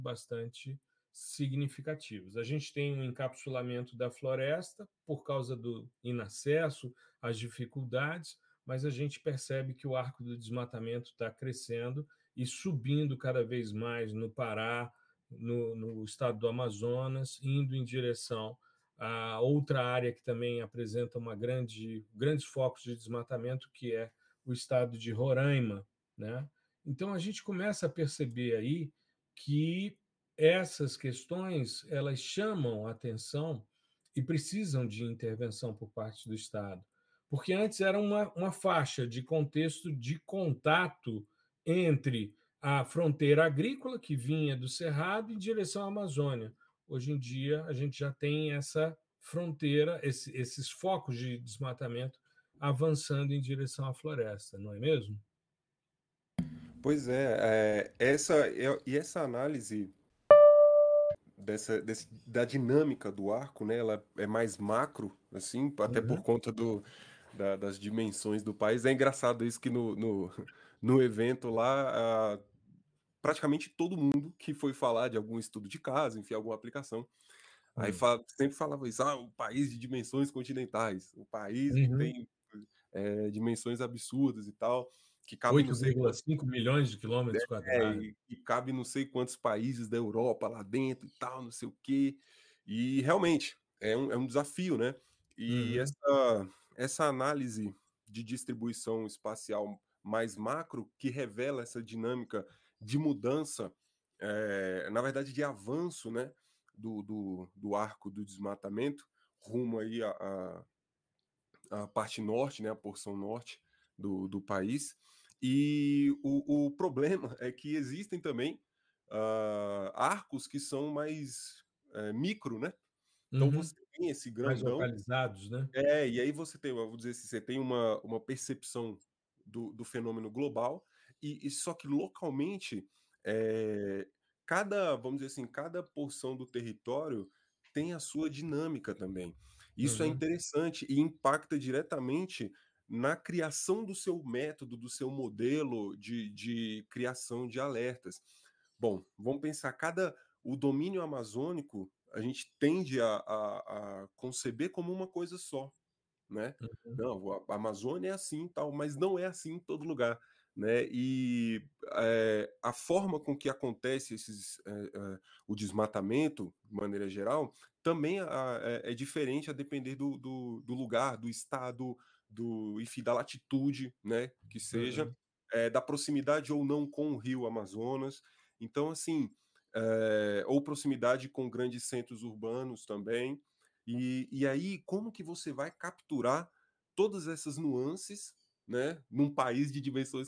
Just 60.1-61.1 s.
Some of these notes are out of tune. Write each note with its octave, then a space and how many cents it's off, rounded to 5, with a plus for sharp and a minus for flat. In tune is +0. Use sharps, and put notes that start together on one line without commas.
D5 +5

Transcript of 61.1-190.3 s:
dessa, desse, da dinâmica do arco, né? Ela é mais macro, assim, até uhum. por conta do, da, das dimensões do país. É engraçado isso que no, no, no evento lá, praticamente todo mundo que foi falar de algum estudo de caso, enfim, alguma aplicação, uhum. aí fala, sempre falava isso, ah, o país de dimensões continentais, o país uhum. que tem é, dimensões absurdas e tal que cabe 8,5 milhões de quilômetros é, quadrados. E, e, cabe não sei quantos países da Europa lá dentro e tal, não sei o quê. E realmente é um, é um desafio, né? E uhum. essa, essa análise de distribuição espacial mais macro, que revela essa dinâmica de mudança, é, na verdade, de avanço né, do, do, do arco do desmatamento rumo aí a, a, a parte norte, né, a porção norte do, do país. E o, o problema é que existem também uh, arcos que são mais uh, micro, né? Então uhum. você tem esse grandão. Mais localizados, né? É, e aí você tem, vou dizer assim, você tem uma, uma percepção do, do fenômeno global, e, e só que localmente, é, cada, vamos dizer assim, cada porção do território tem a sua dinâmica também. Isso é uhum. é interessante e impacta diretamente na criação do seu método, do seu modelo de, de criação de alertas. Bom, vamos pensar, cada o domínio amazônico a gente tende a, a, a conceber como uma coisa só, né? Uhum. Não, a Amazônia é assim, tal, mas não é assim em todo lugar, né? E é, a forma com que acontece esses, é, é, o desmatamento, de maneira geral, também é, é, diferente a depender do, do, do, lugar, do estado, do enfim, da latitude, né? Que seja, uhum. da proximidade ou não com o Rio Amazonas. Então, assim, ou proximidade com grandes centros urbanos também. E, e aí, como que você vai capturar todas essas nuances, né, num país de dimensões